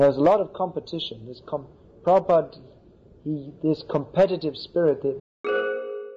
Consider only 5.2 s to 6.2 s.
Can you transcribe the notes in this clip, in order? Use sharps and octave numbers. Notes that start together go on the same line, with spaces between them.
G#4 A#4 C5